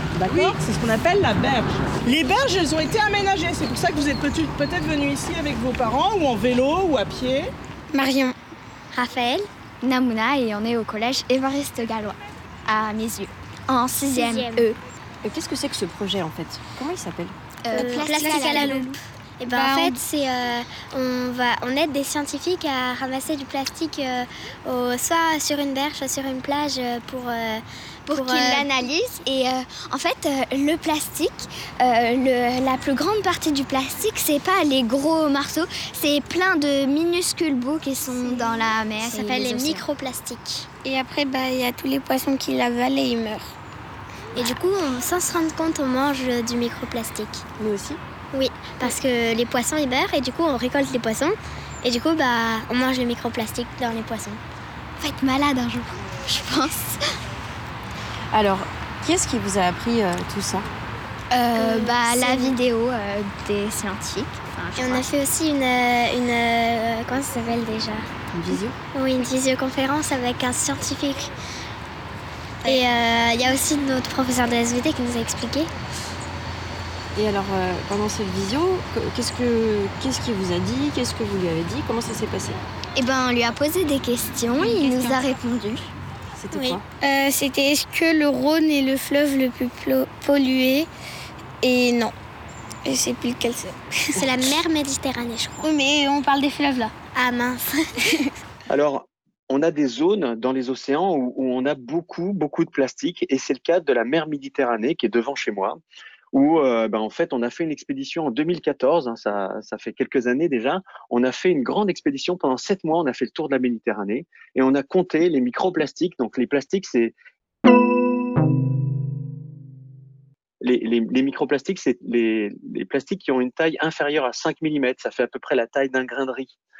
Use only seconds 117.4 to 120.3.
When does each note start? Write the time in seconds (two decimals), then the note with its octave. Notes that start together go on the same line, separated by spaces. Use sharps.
117.64 A3 B3 F4 B4 B5 E7
118.36 C3 D#3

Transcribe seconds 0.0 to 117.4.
D'accord C'est ce qu'on appelle la berge. Les berges, elles ont été aménagées. C'est pour ça que vous êtes peut- peut-être venu ici avec vos parents, ou en vélo, ou à pied. Marion. Raphaël. Namouna et on est au collège Évariste Gallois, à mes yeux, en 6e Sixième. E. Qu'est-ce que c'est que ce projet en fait? Comment il s'appelle? Euh, plastique à la loupe. Et ben, Bah, en on- fait, c'est euh, on va on aide des scientifiques à ramasser du plastique euh, au, soit sur une berge, soit sur une plage euh, pour euh, pour, pour, qu'ils euh, l'analysent. Et euh, en fait, euh, le plastique, euh, le- la plus grande partie du plastique, c'est pas les gros marceaux, c'est plein de minuscules bouts qui sont dans la mer. Ça s'appelle et les microplastiques. Et après, bah, il y a tous les poissons qui l'avalent et ils meurent. Et du coup, on- sans se rendre compte, on mange du microplastique. Nous aussi Oui, parce que les poissons, ils meurent et du coup, on récolte les poissons. Et du coup, bah, on mange le microplastique dans les poissons. On va être malade un jour, je pense. Alors, qui est-ce qui vous a appris euh, tout ça? Euh, bah, la vidéo euh, des scientifiques. Enfin, Et on a fait aussi une. euh, une euh, comment ça s'appelle déjà? Une visio? Oui, une visioconférence avec un scientifique. Et euh, il y a aussi notre professeur de SVT qui nous a expliqué. Et alors, euh, pendant cette visio, que- qu'est-ce que qu'est-ce qu'il vous a dit? Qu'est-ce que vous lui avez dit? Comment ça s'est passé? Eh ben, on lui a posé des questions, il nous a répondu. C'était Oui. quoi Euh, C'était est-ce que le Rhône est le fleuve le plus pollué? Et non. Je sais plus lequel c'est. C'est la mer Méditerranée, je crois. Oui, mais on parle des fleuves là. Ah mince. Alors, on a des zones dans les océans où, où on a beaucoup, beaucoup de plastique, et c'est le cas de la mer Méditerranée qui est devant chez moi, où euh, ben, en fait on a fait une expédition en 2014, hein, ça, ça fait quelques années déjà. On a fait une grande expédition pendant sept mois, on a fait le tour de la Méditerranée et on a compté les microplastiques. Donc les plastiques, c'est